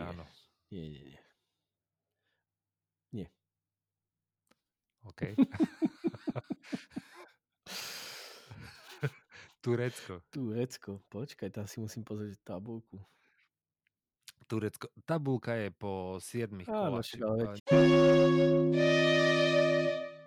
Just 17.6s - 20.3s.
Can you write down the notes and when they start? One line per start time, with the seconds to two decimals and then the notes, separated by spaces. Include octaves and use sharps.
17.71 D#3 C4 F4 C#5
18.74 D5 D#5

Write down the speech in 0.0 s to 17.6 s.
áno. Nie, nie, nie. OK. Turecko. Turecko, počkaj, tam si musím pozrieť tabulku. Turecko. Tabulka je po 7 Áno, kolách.